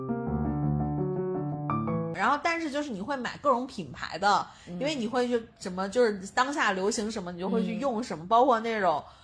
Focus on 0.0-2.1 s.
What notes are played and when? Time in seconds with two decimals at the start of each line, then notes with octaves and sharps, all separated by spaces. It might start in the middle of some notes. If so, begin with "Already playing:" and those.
Already playing: C3 D6
0.09 A#3
0.26 D2
0.45 D3
0.62 D2
0.80 D3
0.98 F#3
1.16 F#3
1.34 D3
1.52 D3
1.70 A2 D6
1.87 E3 C#6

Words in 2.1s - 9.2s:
然后但是就是你会买各种品牌的，因为你会去什么就是当下流行什么，你就会去用什么，包括那种。